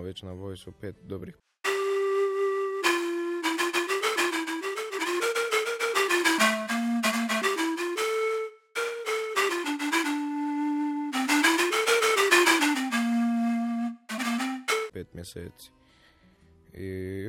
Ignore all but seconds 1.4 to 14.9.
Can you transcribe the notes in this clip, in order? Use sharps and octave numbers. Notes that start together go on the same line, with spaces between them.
G4
F4
E4
F4
F4
G4
A4
F4
E4
E4
G4
A4
G4
E4
F4
A#4
A#4
A4
A#4
A#4
G4
F4
E4
A3
A#3
A3
A#3
A3
G4
E4
F4
A4
A#4
A4
G4
F4
D4
D4
E4
D4
C4
D4
E4
F4
A4
A#4
A4
G4
F4
E4
D4
C4
A#3
A3
C4
A#3
C4
A4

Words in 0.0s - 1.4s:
već na vojsu pet, dobrih